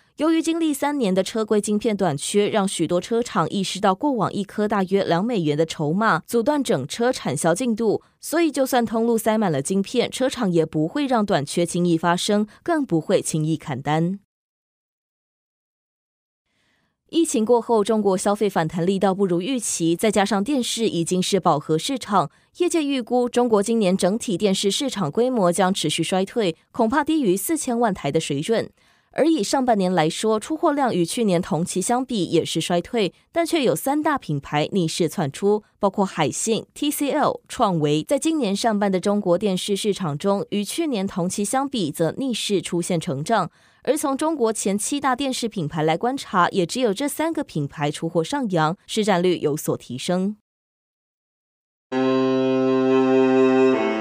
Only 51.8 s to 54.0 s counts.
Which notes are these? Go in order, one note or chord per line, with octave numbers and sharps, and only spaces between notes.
C3
A2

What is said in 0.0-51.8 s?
由于经历三年的车规晶片短缺，让许多车厂意识到过往一颗大约两美元的筹码阻断整车产销进度，所以就算通路塞满了晶片，车厂也不会让短缺轻易发生，更不会轻易砍单。疫情过后，中国消费反弹力道不如预期，再加上电视已经是饱和市场，业界预估中国今年整体电视市场规模将持续衰退，恐怕低于四千万台的水准。而以上半年来说，出货量与去年同期相比也是衰退，但却有三大品牌逆势窜出，包括海信、TCL、创维。在今年上半的中国电视市场中，与去年同期相比，则逆势出现成长。而从中国前七大电视品牌来观察，也只有这三个品牌出货上扬，市占率有所提升。